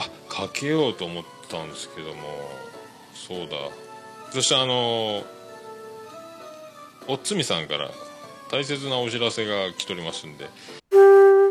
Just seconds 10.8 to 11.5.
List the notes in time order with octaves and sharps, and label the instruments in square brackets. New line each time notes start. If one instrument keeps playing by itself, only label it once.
[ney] G4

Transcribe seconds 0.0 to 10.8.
あかけようと思ったんですけども。そうだ。そしてあのおっつみさんから大切なお知らせが来ておりますんで